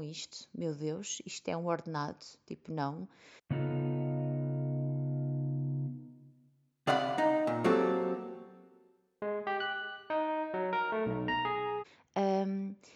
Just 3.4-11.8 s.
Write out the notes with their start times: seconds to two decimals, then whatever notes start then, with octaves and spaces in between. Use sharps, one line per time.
3.51 C#3 B3 D#4 F4 A4
6.87 C3 D5 F5 F#5 B5
7.18 D#4
7.47 A#2
7.64 F#3 A#3 C4 F#4 G4 A4
9.22 G#3
9.47 G4
9.60 F#6
10.10 D#4
10.54 F#3
10.73 A#4
10.92 A3
11.06 B1
11.28 A#5
11.45 G#4